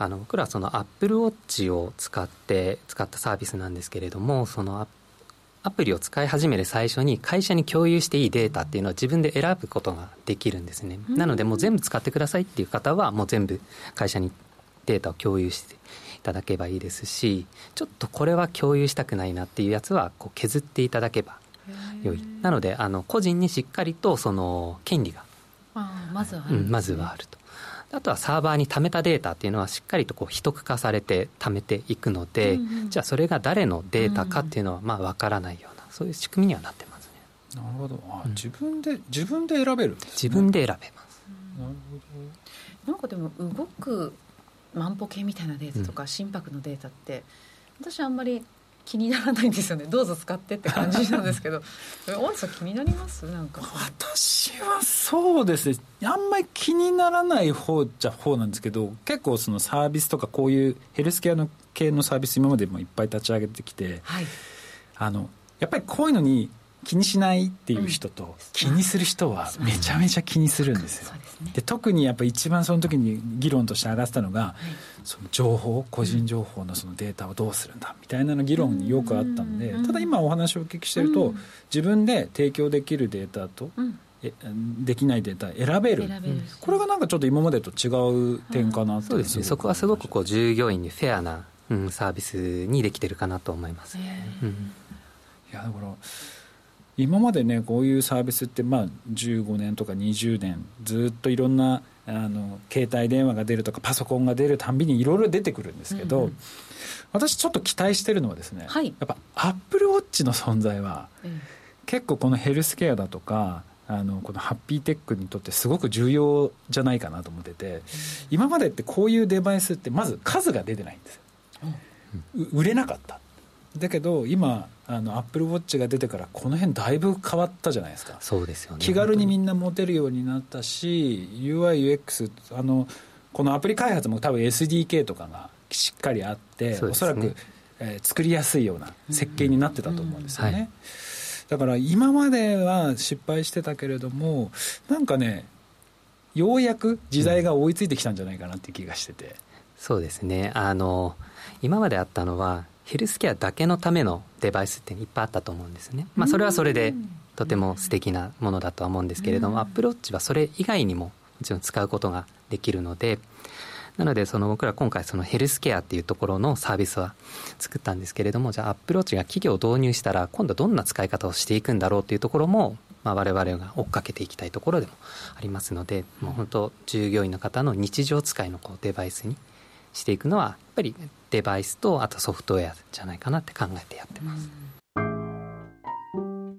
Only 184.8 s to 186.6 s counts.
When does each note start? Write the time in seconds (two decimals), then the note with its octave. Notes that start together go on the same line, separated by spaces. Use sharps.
184.96 A1 G#4 E5 D6 G6 C7
185.84 A#5 B5
186.14 G3 G4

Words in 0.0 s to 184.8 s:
あの僕らそのアップルウォッチを使って使ったサービスなんですけれどもそのアッアプリを使い始める最初に会社に共有していいデータっていうのは自分で選ぶことができるんですね、うん、なのでもう全部使ってくださいっていう方はもう全部会社にデータを共有していただけばいいですしちょっとこれは共有したくないなっていうやつはこう削っていただけば良い。なのであの個人にしっかりとその権利がまずはある、うん、まずはあるとあとはサーバーに貯めたデータっていうのはしっかりとこう秘匿化されて貯めていくので、うんうん、じゃあそれが誰のデータかっていうのはまあ分からないようなそういう仕組みにはなってますね。なるほど。あ、うん、自分で自分で選べる、ね、自分で選べます。なるほど。なんかでも動く万歩計みたいなデータとか、心拍のデータって私あんまり気にならないんですよね。どうぞ使ってって感じなんですけど。大野さん気になります？なんか。私はそうですね。あんまり気にならない方じゃ方なんですけど結構そのサービスとかこういうヘルスケアの系のサービス今までもいっぱい立ち上げてきて、はい、あのやっぱりこういうのに気にしないっていう人と、気にする人はめちゃめちゃ気にするんですよ。で特にやっぱ一番その時に議論として上がってたのが、その情報個人情報のそのデータをどうするんだみたいなの議論によくあったんで、ただ今お話をお聞きしてると、自分で提供できるデータと、えできないデータ選べる。これがなんかちょっと今までと違う点かなそうですね。そこはすごくこう従業員にフェアな、うん、サービスにできてるかなと思います、ね、うん、いやだから 今までねこういうサービスってまあ15年とか20年ずっといろんなあの携帯電話が出るとかパソコンが出るたんびにいろいろ出てくるんですけど、うんうん、私ちょっと期待してるのはですね、はい、やっぱアップルウォッチの存在は、うん、結構このヘルスケアだとかあのこのハッピーテックにとってすごく重要じゃないかなと思ってて、うん、今までってこういうデバイスってまず数が出てないんですよ、売れなかっただけど今あのアップルウォッチが出てからこの辺だいぶ変わったじゃないですか。そうですよね。気軽にみんな持てるようになったし UIUX あの このアプリ開発も多分 SDK とかがしっかりあって、ね、おそらく、えー、作りやすいような設計になってたと思うんですよね、うん。うんはい、だから今までは失敗してたけれどもなんかねようやく時代が追いついてきたんじゃないかなって気がしてて、そうですね。あの今まであったのはヘルスケアだけのためのデバイスっていっぱいあったと思うんですね。まあ、それはそれでとても素敵なものだとは思うんですけれども、アップルウォッチはそれ以外にももちろん使うことができるので、なのでその僕ら今回そのヘルスケアっていうところのサービスは作ったんですけれども、じゃあアップルウォッチが企業を導入したら今度どんな使い方をしていくんだろうっていうところも、まあ、我々が追っかけていきたいところでもありますので、もう本当従業員の方の日常使いのこうデバイスにしていくのはやっぱりデバイスとあとソフトウェアじゃないかなって考えてやってます。